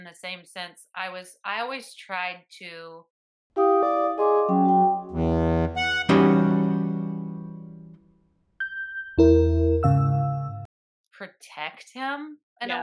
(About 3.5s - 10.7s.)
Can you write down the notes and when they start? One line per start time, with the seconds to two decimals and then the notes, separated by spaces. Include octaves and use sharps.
3.56 E4 G4 F5 D#6
3.83 D5
4.18 G#4 D#5 C6 D6
4.49 F#3 C#4 G5
4.65 F#4 G5
5.11 E2
5.76 F#5
6.09 E3 G3 C#4 D#4 F#4 C5
8.60 G6
9.18 E2 E4 A#4
9.83 G#2 C#3 F5 E6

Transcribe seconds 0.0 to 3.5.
the same sense i was i always tried to